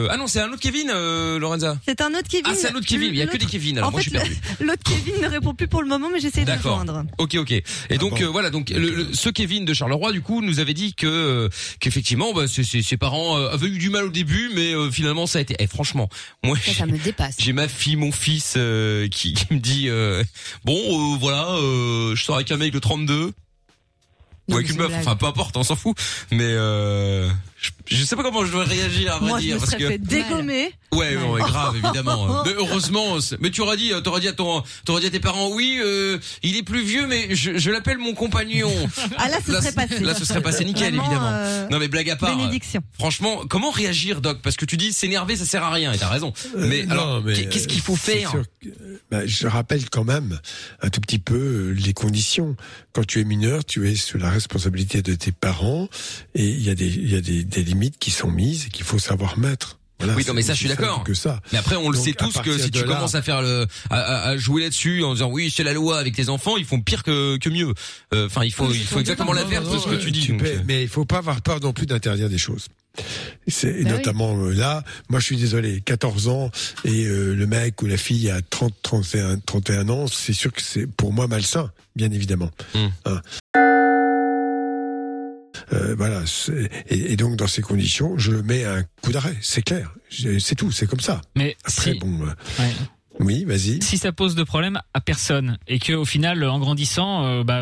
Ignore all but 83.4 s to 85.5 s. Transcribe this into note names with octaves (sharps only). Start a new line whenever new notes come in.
C#4 A#4 F#5 F#6 A6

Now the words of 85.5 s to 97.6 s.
euh, voilà, et, et donc dans ces conditions, je mets un coup d'arrêt, c'est clair. C'est tout, c'est comme ça. Mais après si- bon euh, Ouais. Oui, vas-y. Si ça pose de problème à personne et que au final, en grandissant, euh, bah